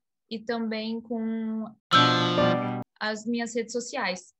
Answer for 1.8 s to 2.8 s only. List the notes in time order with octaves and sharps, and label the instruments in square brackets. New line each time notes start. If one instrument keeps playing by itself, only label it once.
[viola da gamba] B2 D4 [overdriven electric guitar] F3 [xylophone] E6 G6
[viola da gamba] B2 G3 [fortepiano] D5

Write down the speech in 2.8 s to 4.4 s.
as minhas redes sociais.